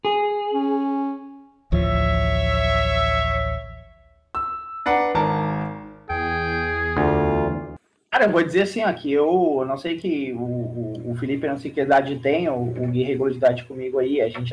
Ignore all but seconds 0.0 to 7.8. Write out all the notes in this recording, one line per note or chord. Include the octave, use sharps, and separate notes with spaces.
G#4
C#4
A1 D2 F3 C#5 E5
E6
D4 B4 F#5 A#5
G#1 A#4 A5
E2 G#4 G5
D2 F4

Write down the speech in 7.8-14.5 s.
Cara, eu vou dizer assim, ó, que eu não sei que o, o, o Felipe não sei que idade tem, o, o Gui regulou de idade comigo aí, a gente